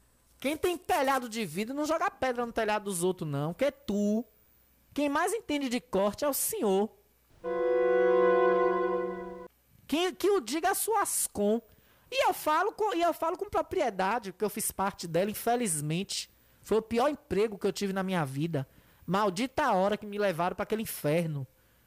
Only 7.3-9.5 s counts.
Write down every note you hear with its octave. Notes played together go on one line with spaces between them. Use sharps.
F#3 F4 B4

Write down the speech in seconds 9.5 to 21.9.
Que, que o diga a suas com. E eu falo com, e eu falo com propriedade, porque eu fiz parte dela, infelizmente. Foi o pior emprego que eu tive na minha vida. Maldita hora que me levaram para aquele inferno.